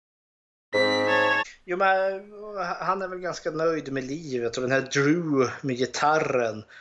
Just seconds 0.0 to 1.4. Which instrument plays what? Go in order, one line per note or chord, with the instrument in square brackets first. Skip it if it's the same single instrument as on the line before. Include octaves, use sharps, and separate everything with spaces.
[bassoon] G#2 [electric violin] C4 B6
[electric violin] C#5 A5